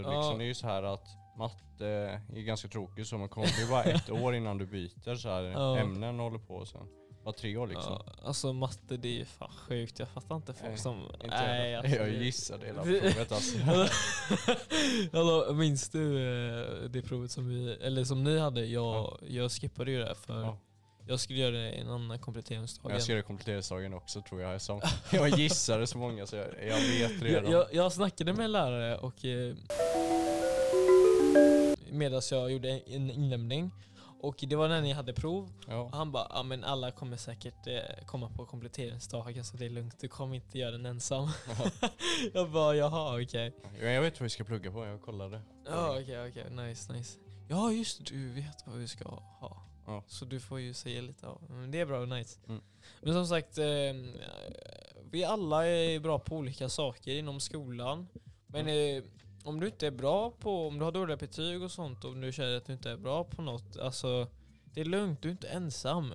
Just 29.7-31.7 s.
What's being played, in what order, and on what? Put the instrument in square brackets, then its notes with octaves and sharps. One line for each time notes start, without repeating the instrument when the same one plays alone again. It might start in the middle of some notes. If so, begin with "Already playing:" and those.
Already playing: [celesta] D5
B4 E5
E4 F#5
E4 F#5
D5
C5
C5
F#4
F#4
A4
D4
D4 D5
D5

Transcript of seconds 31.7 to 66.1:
medan jag gjorde en inlämning och det var när ni hade prov och Ja. han bara ja men alla kommer säkert eh, komma på kompletteringsdagen så det är lugnt, du kommer inte göra den ensam. jag bara jaha okej. Ja, Jag vet vad vi ska plugga på, jag kollade. Ja okej okej, nice nice. Ja just du vet vad vi ska ha. Ja. Så du får ju säga lite av. Men det är bra, nice. Mm. Men som sagt, eh, vi alla är bra på olika saker inom skolan. Men Mm. eh, om du inte är bra på, om du har dåliga betyg och sånt, om du känner att du inte är bra på något, alltså det är lugnt, du är inte ensam.